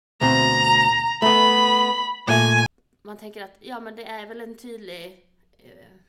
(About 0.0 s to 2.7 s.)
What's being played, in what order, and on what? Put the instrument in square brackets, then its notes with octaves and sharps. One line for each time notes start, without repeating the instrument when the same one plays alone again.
[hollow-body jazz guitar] D2 B2 C4 [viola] A#5
[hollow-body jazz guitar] A3 B3 [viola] B5
[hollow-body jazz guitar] A#2 A3 [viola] G#5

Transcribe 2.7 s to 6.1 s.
man tänker att ja, men det är väl en tydlig eh,